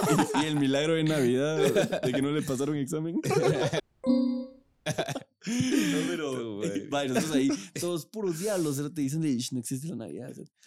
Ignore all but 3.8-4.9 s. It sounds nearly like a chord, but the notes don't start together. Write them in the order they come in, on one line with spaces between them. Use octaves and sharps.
C5 B3 C#4